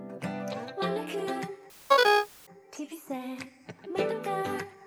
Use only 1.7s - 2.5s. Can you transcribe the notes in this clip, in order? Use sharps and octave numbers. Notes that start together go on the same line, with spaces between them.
C#5
B4
G#4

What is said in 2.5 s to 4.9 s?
ที่พิเศษไม่ต้องการ